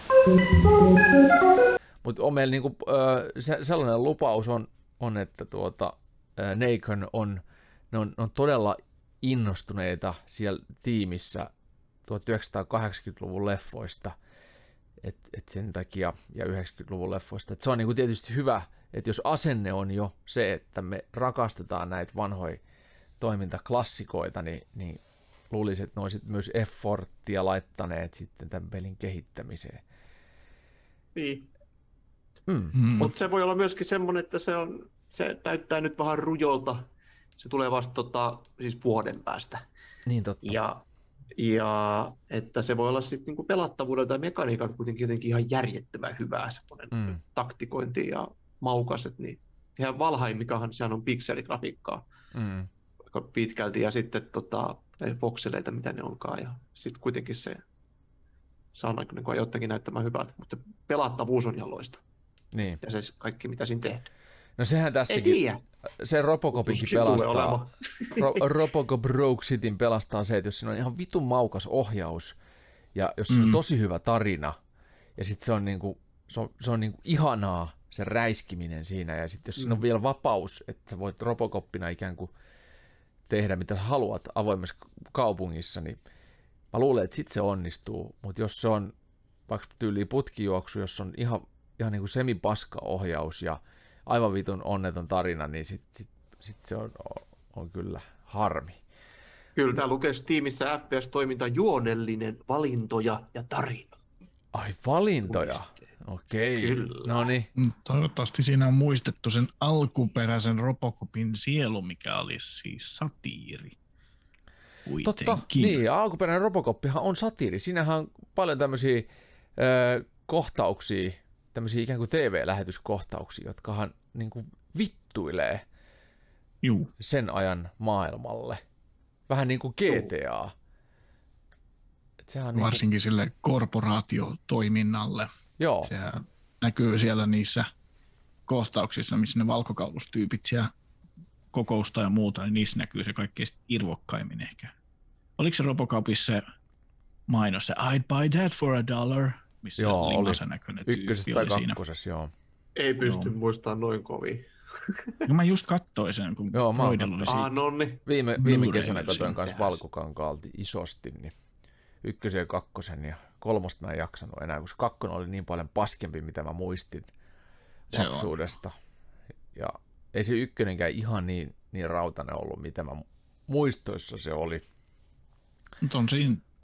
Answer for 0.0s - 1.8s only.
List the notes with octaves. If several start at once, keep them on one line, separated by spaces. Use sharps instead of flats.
C5
F#3
B5
E2
G#4
F#3
G#5
C#4
F5
F#4
B4